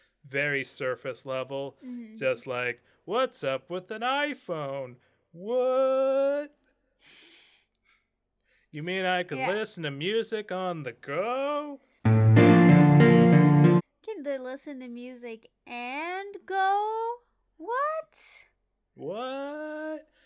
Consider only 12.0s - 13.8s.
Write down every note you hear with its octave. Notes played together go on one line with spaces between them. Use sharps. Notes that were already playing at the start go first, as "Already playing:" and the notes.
A2
F3 A#3 D4
D3
F3 A#3
D3
F3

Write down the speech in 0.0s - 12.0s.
very surface level. Hmm just like what's up with an iPhone? What? You mean I could Yeah. listen to music on the go?